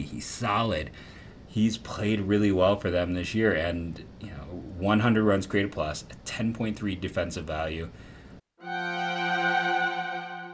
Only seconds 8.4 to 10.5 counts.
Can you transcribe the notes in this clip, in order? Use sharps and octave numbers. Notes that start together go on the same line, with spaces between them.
F3 F#5 G5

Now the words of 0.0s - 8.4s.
He's solid. He's played really well for them this year. And, you know, 100 runs created plus, a 10.3 defensive value.